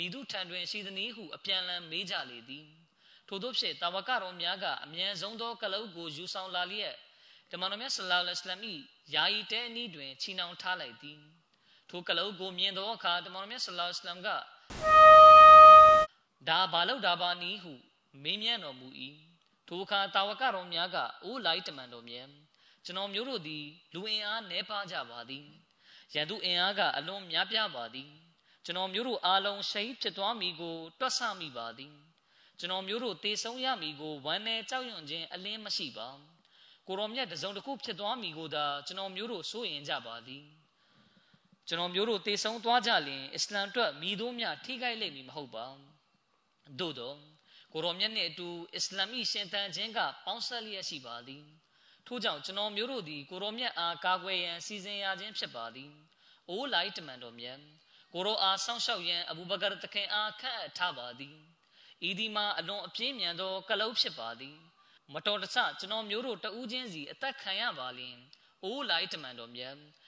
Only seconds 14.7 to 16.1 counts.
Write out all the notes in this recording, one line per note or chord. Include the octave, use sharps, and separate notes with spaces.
D#5